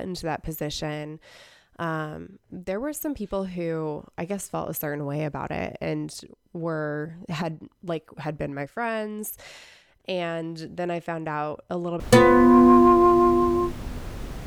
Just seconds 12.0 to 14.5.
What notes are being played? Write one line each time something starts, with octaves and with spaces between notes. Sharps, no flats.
B3 F4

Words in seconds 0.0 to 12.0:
into that position, um, there were some people who I guess felt a certain way about it and were had like had been my friends. And then I found out a little